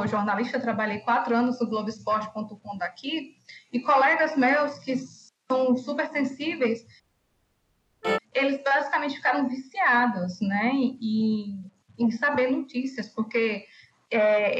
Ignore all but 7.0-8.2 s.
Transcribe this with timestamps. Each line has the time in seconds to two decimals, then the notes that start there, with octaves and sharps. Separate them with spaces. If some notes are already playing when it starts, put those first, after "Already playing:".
8.05 F3 G3 D#4 A4